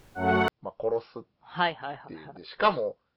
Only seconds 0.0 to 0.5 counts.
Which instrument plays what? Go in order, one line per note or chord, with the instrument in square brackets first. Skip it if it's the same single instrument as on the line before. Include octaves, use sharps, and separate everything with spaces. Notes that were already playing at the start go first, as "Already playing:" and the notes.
[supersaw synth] F#2 F#3 A3 F#5